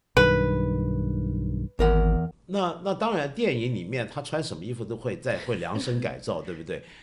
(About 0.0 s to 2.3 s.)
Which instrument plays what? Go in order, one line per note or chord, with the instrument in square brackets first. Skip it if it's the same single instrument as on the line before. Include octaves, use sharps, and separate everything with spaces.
[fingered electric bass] B1 G2 D#3 [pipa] B4
[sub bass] G#1 [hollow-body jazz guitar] E2 A#4 F#5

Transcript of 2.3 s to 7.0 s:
那那当然，电影里面他穿什么衣服都会再会量身改造，对不对？